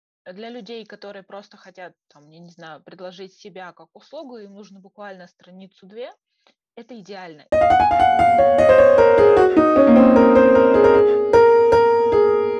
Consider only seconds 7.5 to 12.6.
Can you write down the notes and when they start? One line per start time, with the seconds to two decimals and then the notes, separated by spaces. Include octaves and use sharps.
7.52 D#5
7.61 F5
7.70 F#5
7.80 G#5
7.91 F5
8.00 F#5
8.19 F5
8.38 C#5
8.58 D#5
8.69 C5
8.78 C#5
8.98 A#4
9.18 G#4
9.37 F#4
9.57 D#4
9.76 C#4
9.87 A#3
9.96 C4
10.16 A#4
10.35 C5
10.55 A#4
10.74 G#4
10.84 A#4
10.94 G#4
11.33 A#4
11.72 A#4
12.12 G#4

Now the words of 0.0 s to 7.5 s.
Для людей, которые просто хотят, там, я не знаю, предложить себя как услугу, им нужно буквально страницу-две, это идеально.